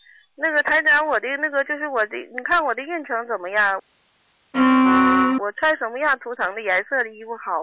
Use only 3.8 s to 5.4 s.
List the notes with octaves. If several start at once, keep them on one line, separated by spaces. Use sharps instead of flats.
C4 C#4
F#3